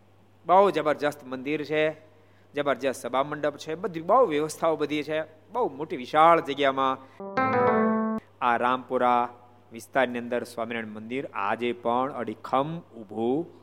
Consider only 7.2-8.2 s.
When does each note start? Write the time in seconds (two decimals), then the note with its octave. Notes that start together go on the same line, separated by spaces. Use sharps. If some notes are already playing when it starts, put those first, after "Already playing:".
Already playing: G3
7.37 A2 C4
7.53 B3
7.60 G3
7.67 A3